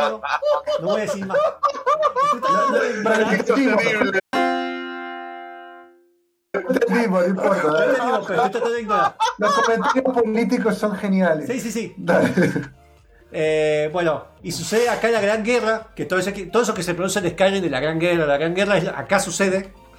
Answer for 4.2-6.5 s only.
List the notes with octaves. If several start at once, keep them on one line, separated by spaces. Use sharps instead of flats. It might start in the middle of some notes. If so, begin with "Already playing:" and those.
C4 F4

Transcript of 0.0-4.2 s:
No voy a decir más.